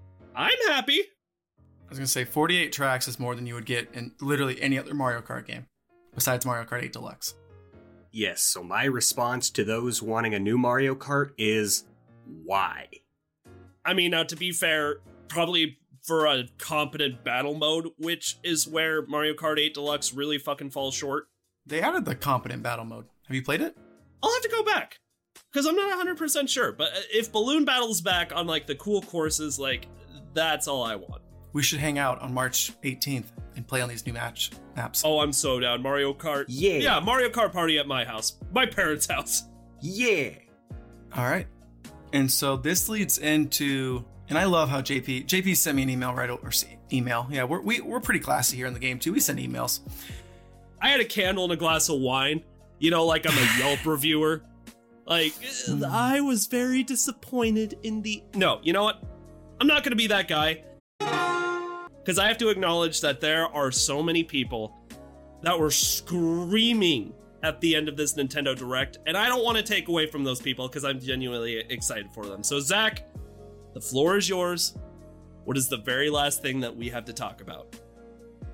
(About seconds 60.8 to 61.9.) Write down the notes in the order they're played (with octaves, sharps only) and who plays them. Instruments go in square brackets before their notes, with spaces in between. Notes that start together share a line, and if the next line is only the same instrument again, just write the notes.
[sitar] G#4
A#3
F4